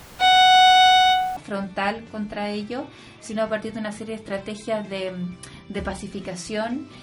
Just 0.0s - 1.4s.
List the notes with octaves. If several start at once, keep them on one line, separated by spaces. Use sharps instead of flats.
F#5